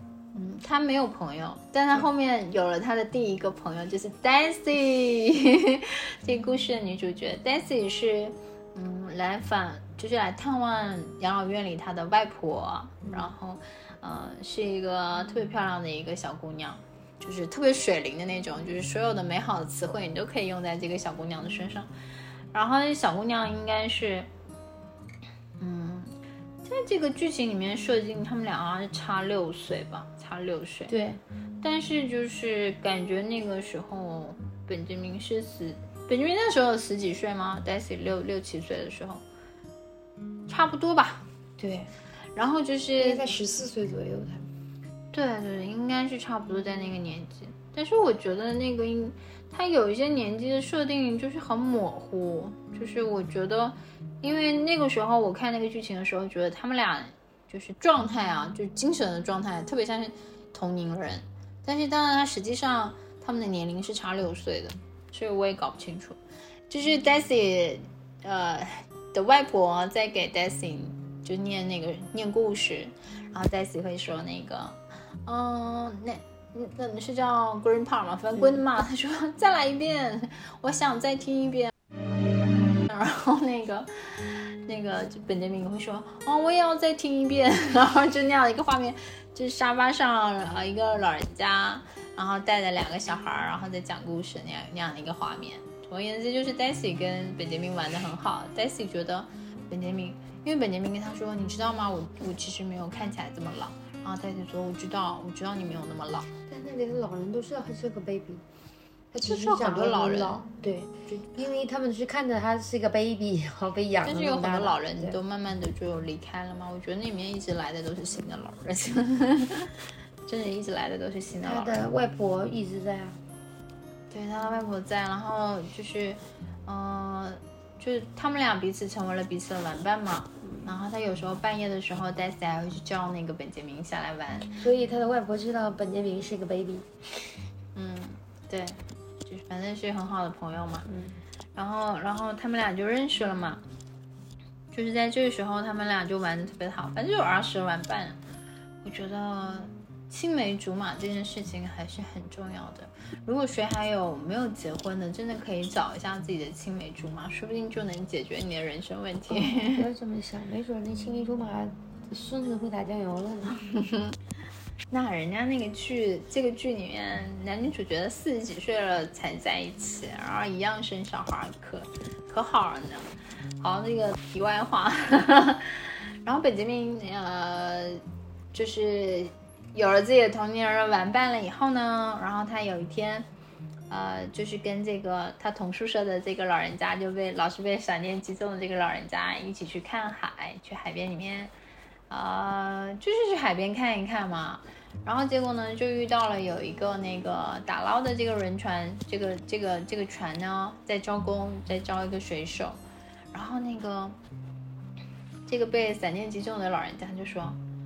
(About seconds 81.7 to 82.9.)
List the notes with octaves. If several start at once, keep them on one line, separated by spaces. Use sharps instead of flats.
A2 G3 D4 D#5
D5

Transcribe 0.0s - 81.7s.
嗯，他没有朋友，但他后面有了他的第一个朋友，就是 Daisy，这故事的女主角。Daisy 是，嗯，来访就是来探望养老院里他的外婆，然后，嗯，是一个特别漂亮的一个小姑娘，就是特别水灵的那种，就是所有的美好的词汇你都可以用在这个小姑娘的身上。然后小姑娘应该是。嗯在这个剧情里面设定，他们俩好像是差六岁吧，差六岁。对，但是就是感觉那个时候本杰明是十，本杰明那时候十几岁吗？Daisy 六六七岁的时候，差不多吧。对，然后就是在十四岁左右，他。对对，应该是差不多在那个年纪。但是我觉得那个应，他有一些年纪的设定就是很模糊，就是我觉得，因为那个时候我看那个剧情的时候，觉得他们俩就是状态啊，就精神的状态特别像是同龄人，但是当然他实际上他们的年龄是差六岁的，所以我也搞不清楚。就是 Daisy，呃 的外婆在给 Daisy 就念那个念故事，然后 Daisy 会说那个，嗯，那。那你是叫 Green Park 吗？反正 Green 嘛，他说再来一遍，我想再听一遍。